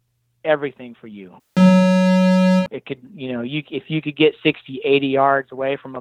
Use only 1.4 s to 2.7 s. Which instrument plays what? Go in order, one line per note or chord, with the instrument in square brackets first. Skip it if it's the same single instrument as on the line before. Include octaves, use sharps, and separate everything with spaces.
[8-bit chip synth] F#3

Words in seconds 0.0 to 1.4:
everything for you.